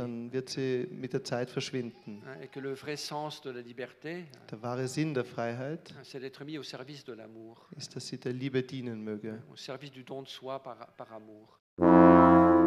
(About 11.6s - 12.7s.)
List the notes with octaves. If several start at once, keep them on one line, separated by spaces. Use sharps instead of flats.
F2 E4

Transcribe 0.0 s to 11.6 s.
dann wird sie mit der Zeit verschwinden. Hein, Et que le vrai sens de la liberté, Der wahre Sinn der Freiheit hein, c'est d'être mis au service de l'amour, ist, dass sie der Liebe dienen möge, au service du don de soi par, par amour.